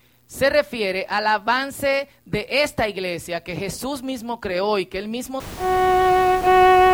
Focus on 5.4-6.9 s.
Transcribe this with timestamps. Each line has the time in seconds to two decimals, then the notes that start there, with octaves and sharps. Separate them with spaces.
5.60 F#4
6.43 F#4